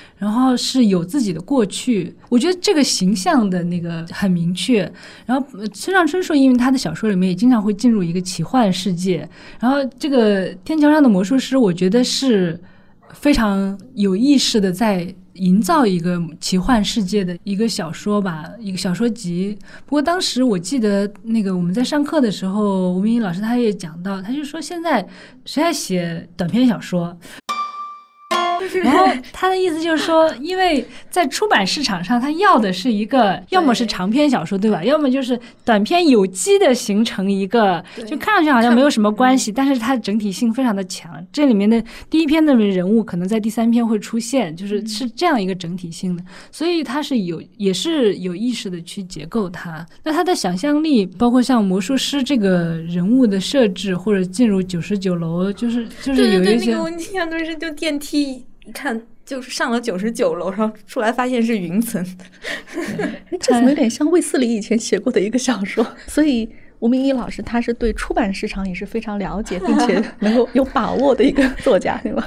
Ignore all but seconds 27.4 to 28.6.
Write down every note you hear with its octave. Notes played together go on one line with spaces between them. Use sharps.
D6
F4 F5 C#6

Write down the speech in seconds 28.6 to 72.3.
然后他的意思就是说，因为在出版市场上，他要的是一个要么是长篇小说，对吧？要么就是短篇有机的形成一个，就看上去好像没有什么关系，但是它整体性非常的强。这里面的第一篇的人物可能在第三篇会出现，就是是这样一个整体性的。所以他是有也是有意识的去结构它。那他的想象力，包括像魔术师这个人物的设置，或者进入九十九楼，就是就是有一些。那个我印象中是就电梯一看就是上了九十九楼，然后出来发现是云层。这怎么有点像卫斯理以前写过的一个小说？所以。吴明义老师，他是对出版市场也是非常了解，并且 能够有把握的一个作家，对吧？